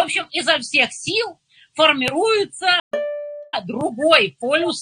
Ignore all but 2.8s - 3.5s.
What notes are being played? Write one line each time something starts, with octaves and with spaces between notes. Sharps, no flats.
D5